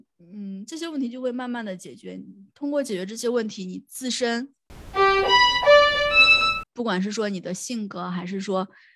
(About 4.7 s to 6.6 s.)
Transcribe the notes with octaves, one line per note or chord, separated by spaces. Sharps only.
G4
B5
D5
E6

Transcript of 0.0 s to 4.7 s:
嗯，这些问题就会慢慢的解决。通过解决这些问题，你自身